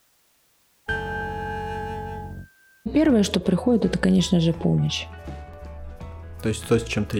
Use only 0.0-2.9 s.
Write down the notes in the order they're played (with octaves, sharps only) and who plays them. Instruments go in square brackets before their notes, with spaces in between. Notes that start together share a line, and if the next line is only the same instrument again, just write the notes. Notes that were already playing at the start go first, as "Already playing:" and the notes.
[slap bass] F#1 D#2 [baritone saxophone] A3 [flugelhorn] G#5 [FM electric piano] G6